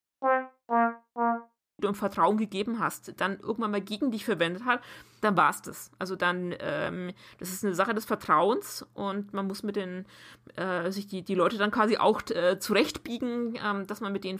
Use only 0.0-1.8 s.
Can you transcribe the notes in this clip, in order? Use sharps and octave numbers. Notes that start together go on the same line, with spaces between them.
C4
A#3
A#3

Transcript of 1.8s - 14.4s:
du im Vertrauen gegeben hast, dann irgendwann mal gegen dich verwendet hat, dann war's das. Also dann, ähm, das ist eine Sache des Vertrauens und man muss mit den, äh, sich die, die Leute dann quasi auch äh, zurechtbiegen, ähm, dass man mit denen